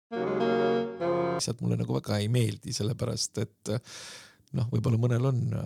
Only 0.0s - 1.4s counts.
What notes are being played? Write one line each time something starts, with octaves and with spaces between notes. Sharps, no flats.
D#2 C#3 F#3 A#3
G#3
A#3
F#2 C#3 F3